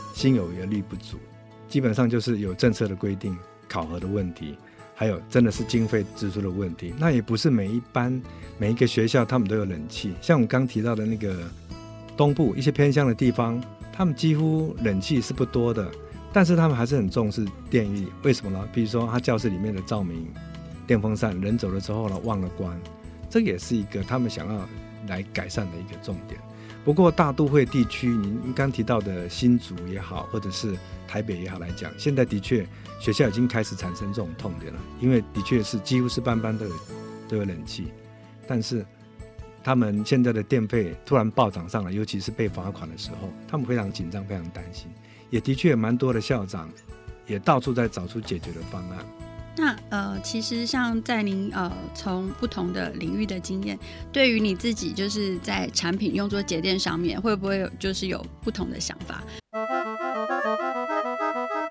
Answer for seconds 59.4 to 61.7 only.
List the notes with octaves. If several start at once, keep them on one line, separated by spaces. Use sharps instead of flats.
A3 E5
C4 F4
A3
C4 F4
A3 D#5
C4 F4 C#5
D5
A3 D#5
C4 F4 E5
B3
D#4 G#4
D#5
B3 E5
D#4 G#4
B3
D#4 G#4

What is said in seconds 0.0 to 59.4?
心有余力不足，基本上就是有政策的规定、考核的问题。还有，真的是经费支出的问题。那也不是每一班、每一个学校他们都有冷气。像我们刚提到的那个东部一些偏乡的地方，他们几乎冷气是不多的，但是他们还是很重视电力。为什么呢？比如说，他教室里面的照明、电风扇，人走了之后呢，忘了关，这个也是一个他们想要来改善的一个重点。不过大都会地区，您刚提到的新竹也好，或者是台北也好来讲，现在的确学校已经开始产生这种痛点了，因为的确是几乎是班班都有都有冷气，但是他们现在的电费突然暴涨上来，尤其是被罚款的时候，他们非常紧张，非常担心，也的确蛮多的校长也到处在找出解决的方案。那呃，其实像在您呃从不同的领域的经验，对于你自己就是在产品用作节电上面，会不会有就是有不同的想法？